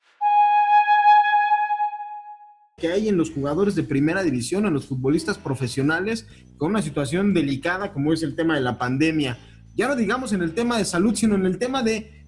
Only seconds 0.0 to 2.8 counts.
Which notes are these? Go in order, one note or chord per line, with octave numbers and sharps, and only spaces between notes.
G#5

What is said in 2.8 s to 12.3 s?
que hay en los jugadores de primera división, en los futbolistas profesionales, con una situación delicada como es el tema de la pandemia ya no digamos en el tema de salud, sino en el tema de,